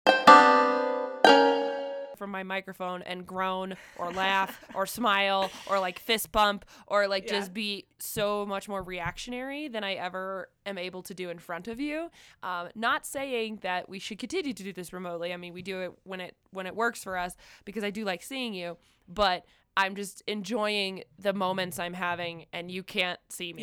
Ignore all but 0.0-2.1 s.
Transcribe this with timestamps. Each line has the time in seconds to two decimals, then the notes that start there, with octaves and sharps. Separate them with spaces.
0.07 C5 G5
0.27 B3 C4 D4 G4
1.24 C#4 A#4 G5